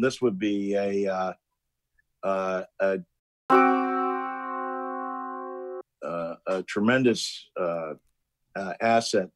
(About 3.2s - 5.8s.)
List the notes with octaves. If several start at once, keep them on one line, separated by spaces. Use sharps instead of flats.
C4 F#4 D6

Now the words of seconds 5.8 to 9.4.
uh, a, tremendous uh, uh, asset.